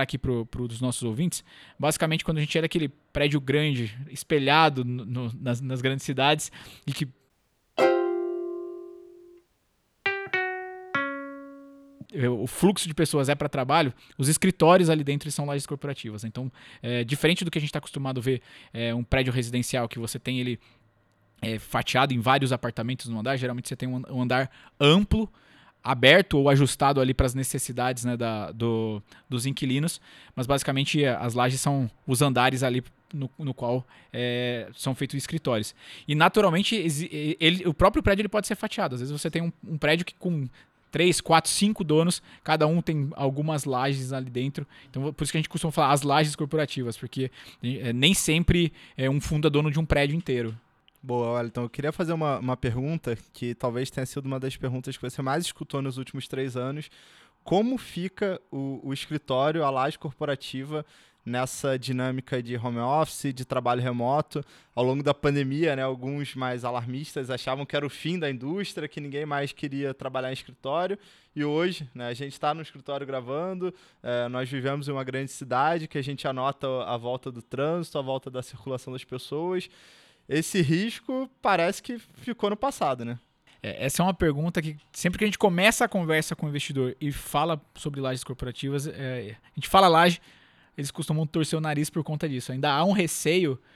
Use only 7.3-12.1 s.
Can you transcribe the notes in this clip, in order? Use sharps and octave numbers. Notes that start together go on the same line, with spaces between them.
F4 G4 C5 E5
G4
F#4
C#4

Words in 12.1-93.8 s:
o fluxo de pessoas é para trabalho, os escritórios ali dentro são lajes corporativas. Então, é, diferente do que a gente está acostumado a ver, é, um prédio residencial que você tem ele é, fatiado em vários apartamentos no andar, geralmente você tem um, um andar amplo, aberto ou ajustado ali para as necessidades né, da, do, dos inquilinos, mas basicamente as lajes são os andares ali no, no qual é, são feitos escritórios. E naturalmente ele, o próprio prédio ele pode ser fatiado. Às vezes você tem um, um prédio que com três, quatro, cinco donos, cada um tem algumas lajes ali dentro. Então, por isso que a gente costuma falar as lajes corporativas, porque é, nem sempre é um fundo é dono de um prédio inteiro. Boa, olha, então eu queria fazer uma, uma pergunta que talvez tenha sido uma das perguntas que você mais escutou nos últimos três anos. Como fica o, o escritório, a laje corporativa nessa dinâmica de home office, de trabalho remoto. Ao longo da pandemia, né, alguns mais alarmistas achavam que era o fim da indústria, que ninguém mais queria trabalhar em escritório. E hoje, né, a gente está no escritório gravando, é, nós vivemos em uma grande cidade que a gente anota a volta do trânsito, a volta da circulação das pessoas. Esse risco parece que ficou no passado, né? É, essa é uma pergunta que sempre que a gente começa a conversa com o investidor e fala sobre lajes corporativas, é, a gente fala laje, eles costumam torcer o nariz por conta disso. Ainda há um receio